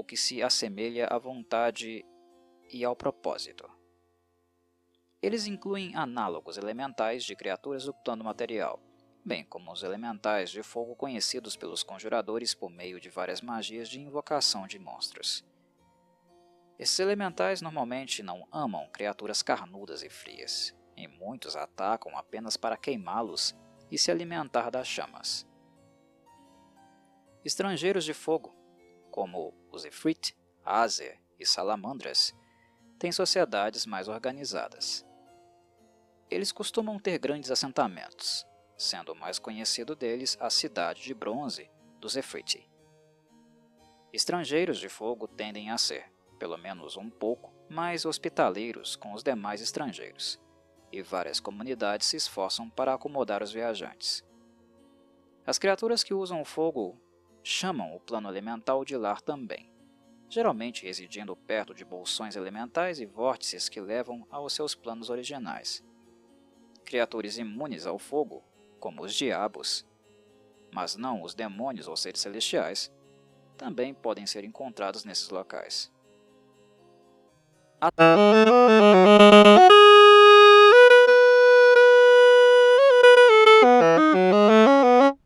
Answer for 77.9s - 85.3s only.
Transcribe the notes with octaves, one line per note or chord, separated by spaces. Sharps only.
E3
G#3
A3
A3
B3
A3
G#3
F#3
G#3
G#3
G#3
G#3
F#4
G#4
B4
B4
B4
B4
C#5
B4
B4
B4
A4
A4
B3
E3
D#4
F#3
G#3
A3
C#4
B3
C#4